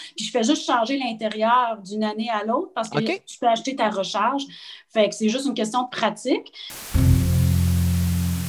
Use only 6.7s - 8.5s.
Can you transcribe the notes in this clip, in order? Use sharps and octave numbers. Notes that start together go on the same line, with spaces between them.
F2 C3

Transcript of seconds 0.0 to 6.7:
Puis, je fais juste changer l'intérieur d'une année à l'autre parce que tu peux acheter ta recharge. Fait que c'est juste une question de pratique.